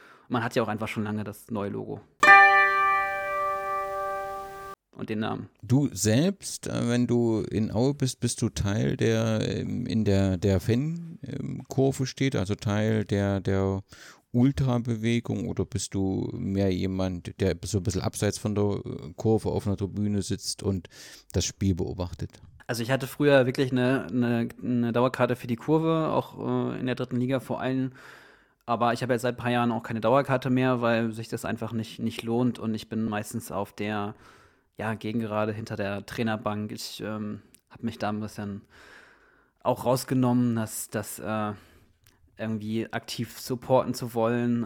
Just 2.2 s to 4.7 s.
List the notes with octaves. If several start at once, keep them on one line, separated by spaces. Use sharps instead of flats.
G4 D5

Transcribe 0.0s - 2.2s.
man hat ja auch einfach schon lange das neue Logo